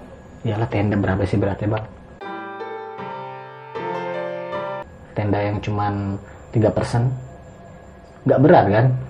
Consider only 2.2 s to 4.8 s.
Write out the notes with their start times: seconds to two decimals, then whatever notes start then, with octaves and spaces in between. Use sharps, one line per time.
2.21 A2 G3 G4
2.60 A4
2.98 C3 G3
3.75 C3 F3 A4
3.94 C5
4.14 D5
4.52 C3 G3 D5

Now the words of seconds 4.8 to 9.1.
Tenda yang cuman 3% nggak berat kan?